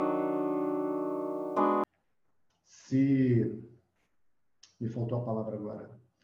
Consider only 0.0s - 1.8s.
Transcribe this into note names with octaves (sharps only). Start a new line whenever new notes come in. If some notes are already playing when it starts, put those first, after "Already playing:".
Already playing: D#3 F#3 D4
G#3 B3 D4 F#4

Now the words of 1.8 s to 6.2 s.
se me faltou a palavra agora,